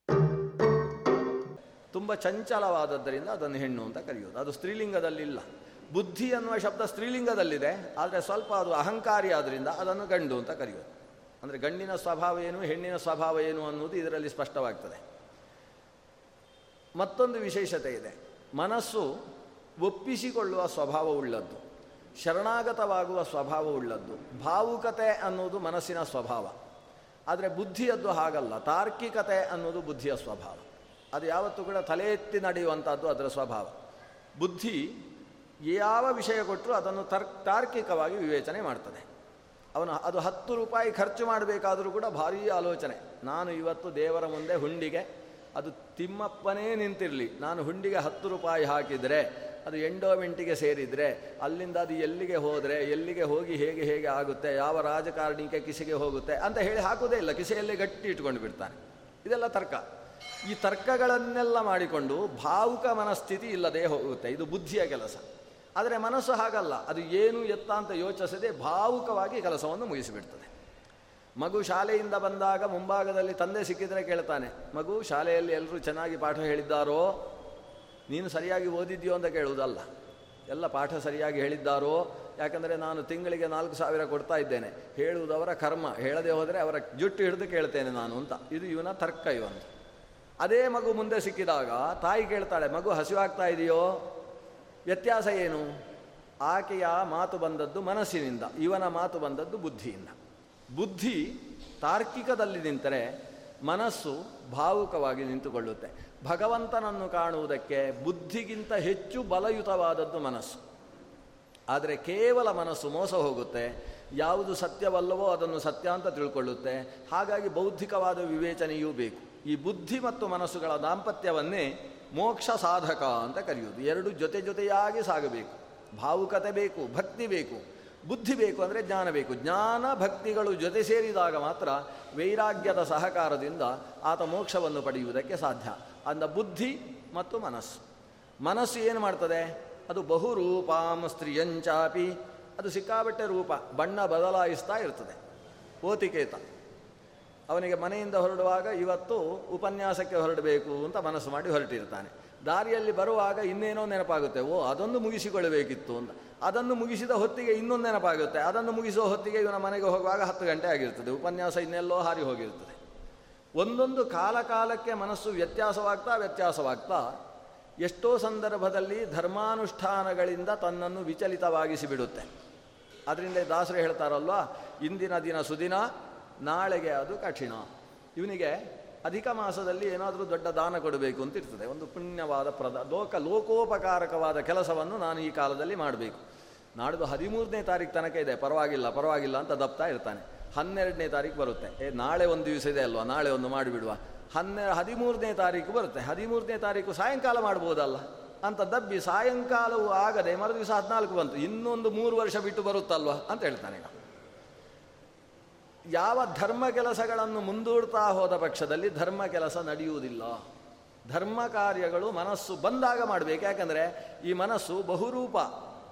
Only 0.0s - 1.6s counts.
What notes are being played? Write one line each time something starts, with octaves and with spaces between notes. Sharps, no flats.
D2 D#3 G4
D2 A3 A#5 C#6
C4 D#4 F#4 G4 A#4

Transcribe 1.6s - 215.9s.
ತುಂಬ ಚಂಚಲವಾದದ್ದರಿಂದ ಅದನ್ನು ಹೆಣ್ಣು ಅಂತ ಕರೆಯೋದು. ಅದು ಸ್ತ್ರೀಲಿಂಗದಲ್ಲಿಲ್ಲ. ಬುದ್ಧಿ ಅನ್ನುವ ಶಬ್ದ ಸ್ತ್ರೀಲಿಂಗದಲ್ಲಿದೆ, ಆದರೆ ಸ್ವಲ್ಪ ಅದು ಅಹಂಕಾರಿ ಆದ್ದರಿಂದ ಅದನ್ನು ಗಂಡು ಅಂತ ಕರೆಯೋದು. ಅಂದರೆ ಗಂಡಿನ ಸ್ವಭಾವ ಏನು, ಹೆಣ್ಣಿನ ಸ್ವಭಾವ ಏನು ಅನ್ನೋದು ಇದರಲ್ಲಿ ಸ್ಪಷ್ಟವಾಗ್ತದೆ. ಮತ್ತೊಂದು ವಿಶೇಷತೆ ಇದೆ. ಮನಸ್ಸು ಒಪ್ಪಿಸಿಕೊಳ್ಳುವ ಸ್ವಭಾವವುಳ್ಳದ್ದು ಶರಣಾಗತವಾಗುವ ಸ್ವಭಾವವುಳ್ಳದ್ದು ಭಾವುಕತೆ ಅನ್ನೋದು ಮನಸ್ಸಿನ ಸ್ವಭಾವ. ಆದರೆ ಬುದ್ಧಿಯದ್ದು ಹಾಗಲ್ಲ. ತಾರ್ಕಿಕತೆ ಅನ್ನೋದು ಬುದ್ಧಿಯ ಸ್ವಭಾವ. ಅದು ಯಾವತ್ತೂ ಕೂಡ ತಲೆ ಎತ್ತಿ ನಡೆಯುವಂಥದ್ದು ಅದರ ಸ್ವಭಾವ. ಬುದ್ಧಿ ಯಾವ ವಿಷಯ ಕೊಟ್ಟರೂ ಅದನ್ನು ತರ್ಕ್ ತಾರ್ಕಿಕವಾಗಿ ವಿವೇಚನೆ ಮಾಡ್ತದೆ. ಅವನು ಅದು ಹತ್ತು ರೂಪಾಯಿ ಖರ್ಚು ಮಾಡಬೇಕಾದರೂ ಕೂಡ ಭಾರೀ ಆಲೋಚನೆ. ನಾನು ಇವತ್ತು ದೇವರ ಮುಂದೆ ಹುಂಡಿಗೆ, ಅದು ತಿಮ್ಮಪ್ಪನೇ ನಿಂತಿರಲಿ. ನಾನು ಹುಂಡಿಗೆ ಹತ್ತು ರೂಪಾಯಿ ಹಾಕಿದರೆ ಅದು ಎಂಡೋಮೆಂಟಿಗೆ ಸೇರಿದರೆ, ಅಲ್ಲಿಂದ ಅದು ಎಲ್ಲಿಗೆ ಹೋದರೆ, ಎಲ್ಲಿಗೆ ಹೋಗಿ ಹೇಗೆ ಹೇಗೆ ಆಗುತ್ತೆ, ಯಾವ ರಾಜಕಾರಣಿಗೆ ಕಿಸೆಗೆ ಹೋಗುತ್ತೆ ಅಂತ ಹೇಳಿ ಹಾಕೋದೇ ಇಲ್ಲ. ಕಿಸೆಯಲ್ಲೇ ಗಟ್ಟಿ ಇಟ್ಕೊಂಡು ಬಿಡ್ತಾನೆ ಇದೆಲ್ಲ ತರ್ಕ. ಈ ತರ್ಕಗಳನ್ನೆಲ್ಲ ಮಾಡಿಕೊಂಡು ಭಾವುಕ ಮನಸ್ಥಿತಿ ಇಲ್ಲದೆ ಹೋಗುತ್ತೆ. ಇದು ಬುದ್ಧಿಯ ಕೆಲಸ. ಆದರೆ ಮನಸ್ಸು ಹಾಗಲ್ಲ. ಅದು ಏನು ಎತ್ತ ಅಂತ ಯೋಚಿಸದೆ ಭಾವುಕವಾಗಿ ಕೆಲಸವನ್ನು ಮುಗಿಸಿಬಿಡ್ತದೆ. ಮಗು ಶಾಲೆಯಿಂದ ಬಂದಾಗ ಮುಂಭಾಗದಲ್ಲಿ ತಂದೆ ಸಿಕ್ಕಿದರೆ ಕೇಳ್ತಾನೆ, ಮಗು, ಶಾಲೆಯಲ್ಲಿ ಎಲ್ಲರೂ ಚೆನ್ನಾಗಿ ಪಾಠ ಹೇಳಿದ್ದಾರೋ? ನೀನು ಸರಿಯಾಗಿ ಓದಿದ್ಯೋ ಅಂತ ಕೇಳುವುದಲ್ಲ. ಎಲ್ಲ ಪಾಠ ಸರಿಯಾಗಿ ಹೇಳಿದ್ದಾರೋ? ಯಾಕಂದರೆ ನಾನು ತಿಂಗಳಿಗೆ ನಾಲ್ಕು ಸಾವಿರ ಕೊಡ್ತಾ ಇದ್ದೇನೆ. ಹೇಳುವುದವರ ಕರ್ಮ. ಹೇಳದೆ ಹೋದರೆ ಅವರ ಜುಟ್ಟು ಹಿಡಿದು ಕೇಳ್ತೇನೆ ನಾನು ಅಂತ. ಇದು ಇವನ ತರ್ಕ ಇವನು. ಅದೇ ಮಗು ಮುಂದೆ ಸಿಕ್ಕಿದಾಗ ತಾಯಿ ಕೇಳ್ತಾಳೆ, ಮಗು ಹಸಿವಾಗ್ತಾ ಇದೆಯೋ? ವ್ಯತ್ಯಾಸ ಏನು? ಆಕೆಯ ಮಾತು ಬಂದದ್ದು ಮನಸ್ಸಿನಿಂದ, ಇವನ ಮಾತು ಬಂದದ್ದು ಬುದ್ಧಿಯಿಂದ. ಬುದ್ಧಿ ತಾರ್ಕಿಕದಲ್ಲಿ ನಿಂತರೆ ಮನಸ್ಸು ಭಾವುಕವಾಗಿ ನಿಂತುಕೊಳ್ಳುತ್ತೆ. ಭಗವಂತನನ್ನು ಕಾಣುವುದಕ್ಕೆ ಬುದ್ಧಿಗಿಂತ ಹೆಚ್ಚು ಬಲಯುತವಾದದ್ದು ಮನಸ್ಸು. ಆದರೆ ಕೇವಲ ಮನಸ್ಸು ಮೋಸ ಹೋಗುತ್ತೆ, ಯಾವುದು ಸತ್ಯವಲ್ಲವೋ ಅದನ್ನು ಸತ್ಯ ಅಂತ ತಿಳ್ಕೊಳ್ಳುತ್ತೆ. ಹಾಗಾಗಿ ಬೌದ್ಧಿಕವಾದ ವಿವೇಚನೆಯೂ ಬೇಕು. ಈ ಬುದ್ಧಿ ಮತ್ತು ಮನಸ್ಸುಗಳ ದಾಂಪತ್ಯವನ್ನೇ ಮೋಕ್ಷ ಸಾಧಕ ಅಂತ ಕರೆಯುವುದು. ಎರಡು ಜೊತೆ ಜೊತೆಯಾಗಿ ಸಾಗಬೇಕು. ಭಾವುಕತೆ ಬೇಕು, ಭಕ್ತಿ ಬೇಕು. ಬುದ್ಧಿ ಬೇಕು ಅಂದರೆ ಜ್ಞಾನ ಬೇಕು. ಜ್ಞಾನ ಭಕ್ತಿಗಳು ಜೊತೆ ಸೇರಿದಾಗ ಮಾತ್ರ ವೈರಾಗ್ಯದ ಸಹಕಾರದಿಂದ ಆತ ಮೋಕ್ಷವನ್ನು ಪಡೆಯುವುದಕ್ಕೆ ಸಾಧ್ಯ. ಅಂದ ಬುದ್ಧಿ ಮತ್ತು ಮನಸ್ಸು. ಮನಸ್ಸು ಏನು ಮಾಡ್ತದೆ? ಅದು ಬಹುರೂಪಾಂ ಸ್ತ್ರೀಯಂಚಾಪಿ ಅದು ಸಿಕ್ಕಾಬಟ್ಟೆ ರೂಪ, ಬಣ್ಣ ಬದಲಾಯಿಸ್ತಾ ಇರ್ತದೆ. ಓತಿಕೇತ. ಅವನಿಗೆ ಮನೆಯಿಂದ ಹೊರಡುವಾಗ ಇವತ್ತು ಉಪನ್ಯಾಸಕ್ಕೆ ಹೊರಡಬೇಕು ಅಂತ ಮನಸ್ಸು ಮಾಡಿ ಹೊರಟಿರ್ತಾನೆ. ದಾರಿಯಲ್ಲಿ ಬರುವಾಗ ಇನ್ನೇನೋ ನೆನಪಾಗುತ್ತೆ, ಓ, ಅದೊಂದು ಮುಗಿಸಿಕೊಳ್ಳಬೇಕಿತ್ತು ಅಂತ. ಅದನ್ನು ಮುಗಿಸಿದ ಹೊತ್ತಿಗೆ ಇನ್ನೊಂದು ನೆನಪಾಗುತ್ತೆ, ಅದನ್ನು ಮುಗಿಸುವ ಹೊತ್ತಿಗೆ ಇವನ ಮನೆಗೆ ಹೋಗುವಾಗ ಹತ್ತು ಗಂಟೆ ಆಗಿರ್ತದೆ, ಉಪನ್ಯಾಸ ಇನ್ನೆಲ್ಲೋ ಹಾರಿ ಹೋಗಿರ್ತದೆ. ಒಂದೊಂದು ಕಾಲ ಕಾಲಕ್ಕೆ ಮನಸ್ಸು ವ್ಯತ್ಯಾಸವಾಗ್ತಾ ವ್ಯತ್ಯಾಸವಾಗ್ತಾ, ಎಷ್ಟೋ ಸಂದರ್ಭದಲ್ಲಿ ಧರ್ಮಾನುಷ್ಠಾನಗಳಿಂದ ತನ್ನನ್ನು ವಿಚಲಿತವಾಗಿಸಿ ಬಿಡುತ್ತೆ ಅದರಿಂದ ದಾಸರು ಹೇಳ್ತಾರಲ್ವ, ಇಂದಿನ ದಿನ ಸುದಿನ, ನಾಳೆಗೆ ಅದು ಕಠಿಣ. ಇವನಿಗೆ ಅಧಿಕ ಮಾಸದಲ್ಲಿ ಏನಾದರೂ ದೊಡ್ಡ ದಾನ ಕೊಡಬೇಕು ಅಂತ ಇರ್ತದೆ. ಒಂದು ಪುಣ್ಯವಾದ ಪ್ರದ, ಲೋಕ, ಲೋಕೋಪಕಾರಕವಾದ ಕೆಲಸವನ್ನು ನಾನು ಈ ಕಾಲದಲ್ಲಿ ಮಾಡಬೇಕು. ನಾಡಿದ್ದು ಹದಿಮೂರನೇ ತಾರೀಕು ತನಕ ಇದೆ. ಪರವಾಗಿಲ್ಲ ಪರವಾಗಿಲ್ಲ ಅಂತ ದಪ್ತಾ ಇರ್ತಾನೆ. ಹನ್ನೆರಡನೇ ತಾರೀಕು ಬರುತ್ತೆ. ಏ, ನಾಳೆ ಒಂದು ದಿವಸ ಇದೆ ಅಲ್ವಾ? ನಾಳೆ ಒಂದು ಮಾಡಿಬಿಡುವ. ಹನ್ನೆ, ಹದಿಮೂರನೇ ತಾರೀಕು ಬರುತ್ತೆ. ಹದಿಮೂರನೇ ತಾರೀಕು ಸಾಯಂಕಾಲ ಮಾಡ್ಬೋದಲ್ಲ? ಅಂತ ದಬ್ಬಿ ಸಾಯಂಕಾಲವೂ ಆಗದೆ ಮರು ದಿವಸ ಹದಿನಾಲ್ಕು ಬಂತು. ಇನ್ನೊಂದು ಮೂರು ವರ್ಷ ಬಿಟ್ಟು ಬರುತ್ತಲ್ವ? ಅಂತ ಹೇಳ್ತಾನೆ ಯಾವ ಧರ್ಮ ಕೆಲಸಗಳನ್ನು ಮುಂದೂಡ್ತಾ ಹೋದ ಪಕ್ಷದಲ್ಲಿ ಧರ್ಮ ಕೆಲಸ ನಡೆಯುವುದಿಲ್ಲ. ಧರ್ಮ ಕಾರ್ಯಗಳು ಮನಸ್ಸು ಬಂದಾಗ ಮಾಡಬೇಕು. ಯಾಕಂದರೆ ಈ ಮನಸ್ಸು ಬಹುರೂಪ.